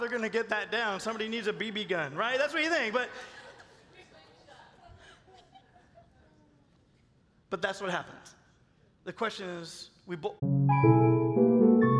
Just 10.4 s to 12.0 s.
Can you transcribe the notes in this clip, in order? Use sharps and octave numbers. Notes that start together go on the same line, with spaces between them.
C#3 F#3
G#5 B5 D7
B2 E4 G#4 A4
A3 A#3 G4 B4
G#3 A#3 F#4 A4
C3 C#6 A6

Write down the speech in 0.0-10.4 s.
they're going to get that down. Somebody needs a BB gun, right? That's what you think. But, but that's what happens. The question is we bo-